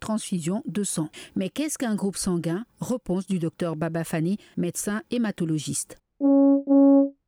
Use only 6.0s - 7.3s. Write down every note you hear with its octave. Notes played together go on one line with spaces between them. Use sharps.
C#4
C#4